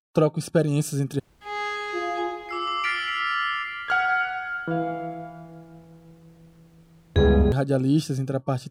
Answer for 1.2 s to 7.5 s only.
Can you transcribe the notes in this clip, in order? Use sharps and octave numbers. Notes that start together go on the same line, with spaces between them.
G#4
F4
D6 E6 C7
D6
F6 A6 B6 C7 D7 F7
B6
F#5 F6 G#6
E3 F5
C#2 F#2 E3 G3 B3 G#4